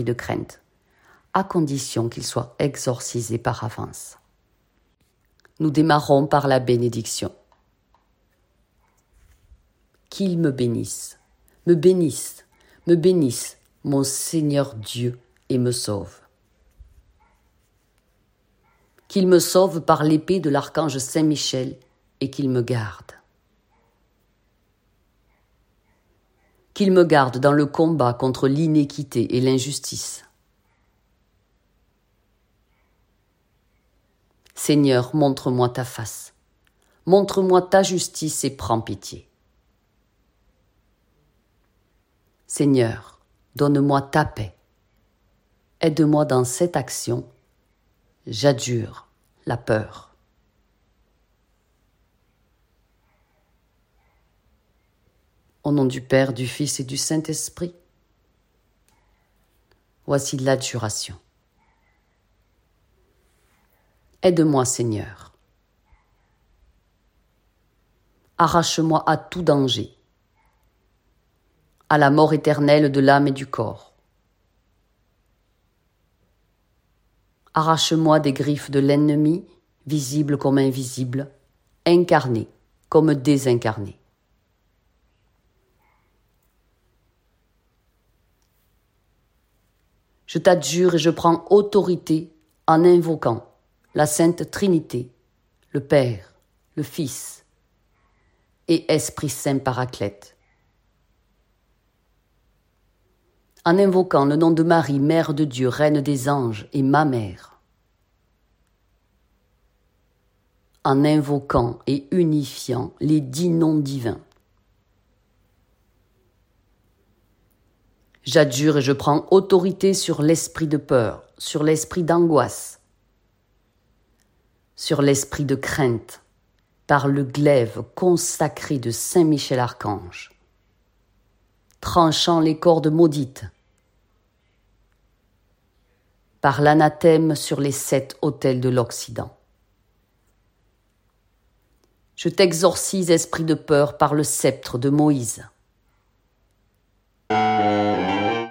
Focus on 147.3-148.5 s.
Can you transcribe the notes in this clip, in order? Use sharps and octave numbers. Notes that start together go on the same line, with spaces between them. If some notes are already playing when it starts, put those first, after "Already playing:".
Already playing: A2 F#5
G#2
F2
F#2 G5
G2
G#2
A#2